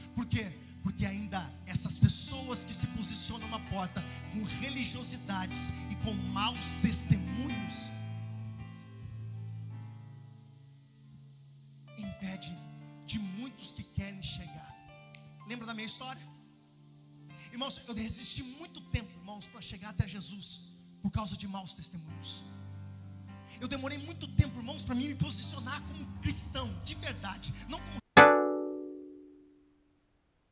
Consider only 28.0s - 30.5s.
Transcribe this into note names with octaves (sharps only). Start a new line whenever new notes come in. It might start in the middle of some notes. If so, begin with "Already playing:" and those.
D4 F#4 G#4 A4 B4 D5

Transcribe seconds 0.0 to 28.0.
Por quê? Porque ainda essas pessoas que se posicionam na porta com religiosidades e com maus testemunhos impede de muitos que querem chegar. Lembra da minha história? Irmãos, eu resisti muito tempo, irmãos, para chegar até Jesus por causa de maus testemunhos. Eu demorei muito tempo, irmãos, para mim me posicionar como cristão, de verdade, não como